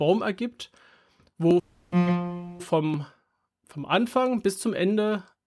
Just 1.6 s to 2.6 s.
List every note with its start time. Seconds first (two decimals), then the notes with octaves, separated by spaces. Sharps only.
1.93 F3